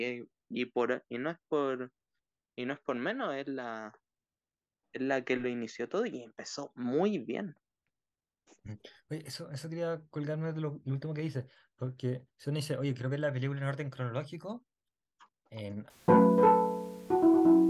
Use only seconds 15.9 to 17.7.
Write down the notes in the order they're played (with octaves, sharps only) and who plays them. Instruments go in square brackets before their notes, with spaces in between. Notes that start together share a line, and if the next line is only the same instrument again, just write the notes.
[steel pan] F#3 A3 C#4 B4
B4
A4
F#4
E4
F#4
F#3 C#4 E4